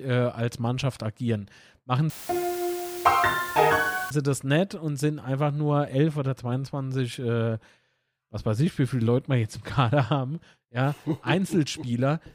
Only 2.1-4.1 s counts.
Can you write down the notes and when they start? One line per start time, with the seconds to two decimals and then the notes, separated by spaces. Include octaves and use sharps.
2.29 F4
3.05 F5 G5 C6 C#6 D#6 E6
3.24 C6 F6 A6
3.56 G#4 A#4 D#5 F#5 G#5 A5
3.70 F#5 C#6 F#6 G#6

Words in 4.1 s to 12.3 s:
sie das nicht und sind einfach nur elf oder 22 äh, was weiß ich, wie viele Leute wir jetzt im Kader haben, ja, Einzelspieler,